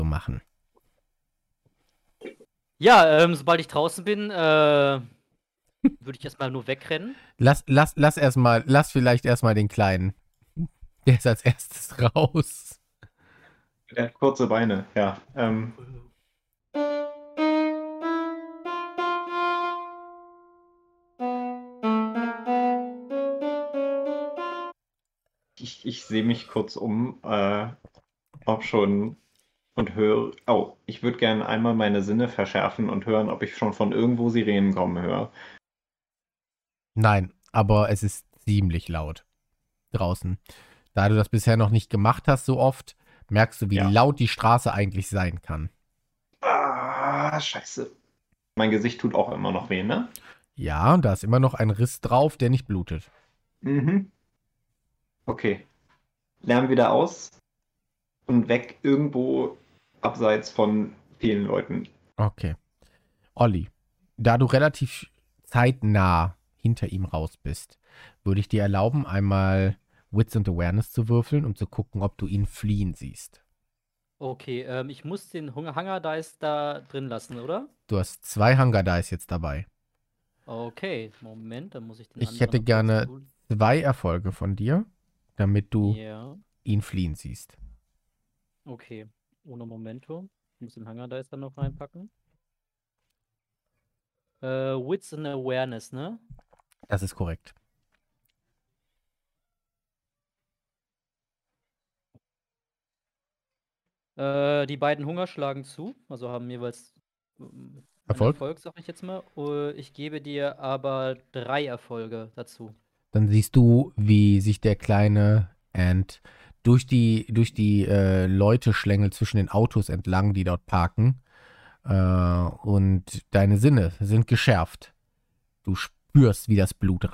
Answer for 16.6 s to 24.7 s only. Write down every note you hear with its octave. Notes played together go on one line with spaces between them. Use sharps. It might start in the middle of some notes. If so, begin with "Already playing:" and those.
D4
D#4
E4
F4
F4
F4
B3
A3
A#3
B3
C#4
D4
C#4
D4
F4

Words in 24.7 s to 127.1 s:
ich ich sehe mich kurz um, äh, ob schon und höre. Oh, ich würde gerne einmal meine Sinne verschärfen und hören, ob ich schon von irgendwo Sirenen kommen höre. Nein, aber es ist ziemlich laut draußen. Da du das bisher noch nicht gemacht hast so oft, merkst du, wie Ja. laut die Straße eigentlich sein kann. Ah, scheiße. Mein Gesicht tut auch immer noch weh, ne? Ja, und da ist immer noch ein Riss drauf, der nicht blutet. Mhm. Okay. Lärm wieder aus und weg irgendwo abseits von vielen Leuten. Okay. Olli, da du relativ zeitnah hinter ihm raus bist, würde ich dir erlauben, einmal Wits and Awareness zu würfeln, um zu gucken, ob du ihn fliehen siehst. Okay, ähm, ich muss den Hunger Dice da drin lassen, oder? Du hast zwei Hunger Dice jetzt dabei. Okay, Moment, dann muss ich den Ich hätte gerne-. Zwei Erfolge von dir, damit du Ja, ihn fliehen siehst. okay. Ohne Momento. Ich muss den Hanger Dice dann noch reinpacken. Äh, Wits and Awareness, ne? Das ist korrekt. Äh, die beiden Hunger schlagen zu, also haben jeweils einen Erfolg? Erfolg, sag ich jetzt mal. Äh, ich gebe dir aber drei Erfolge dazu. Dann siehst du, wie sich der kleine Ant durch die, durch die äh, Leute schlängelt zwischen den Autos entlang, die dort parken. Äh, und deine Sinne sind geschärft. Du spürst, wie das Blut